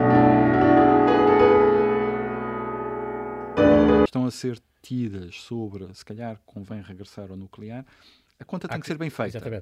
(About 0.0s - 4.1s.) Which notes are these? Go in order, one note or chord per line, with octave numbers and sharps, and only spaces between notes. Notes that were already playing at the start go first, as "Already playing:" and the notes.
Already playing: B1 B2 A3 D4 F#4
D4
E4
F#4
E4
D4 F#4
E4 G#4
G#4 B4
A4
G#4 B4
E1 D2 D3 B4 D5
G#4 B4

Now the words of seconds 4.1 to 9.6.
estão a ser tidas sobre se calhar convém regressar ao nuclear, a conta tem que, que ser bem feita, exatamente.